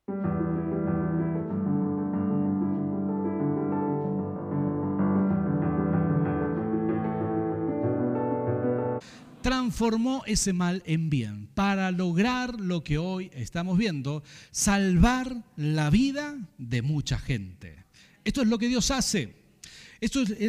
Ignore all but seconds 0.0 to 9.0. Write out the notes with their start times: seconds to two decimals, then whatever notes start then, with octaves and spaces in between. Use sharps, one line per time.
0.08 G3
0.24 E2
0.40 E3
0.55 E4
0.71 G3
0.87 E2
1.03 E3
1.19 E4
1.35 A3
1.50 G2
1.66 D3
1.82 G2
1.98 A3
2.13 G2
2.30 D3
2.45 G2
2.61 E4
2.77 D3
2.92 G3
3.09 A4
3.25 E4
3.40 D3
3.56 G3
3.72 A4
3.88 D3
4.04 G1
4.19 G2
4.36 G1
4.51 D3
4.67 G1
4.83 G2
4.99 G1
5.15 G3
5.30 E2
5.46 D3
5.62 E2
5.77 G3
5.93 E2
6.09 D3
6.25 E2
6.41 A3
6.57 A2
6.73 E3
6.89 A2
7.04 A3
7.20 A2
7.36 E3
7.52 A2
7.68 D4
7.83 B2
7.99 B3
8.15 A4
8.31 D4
8.47 B2
8.63 B3
8.78 A4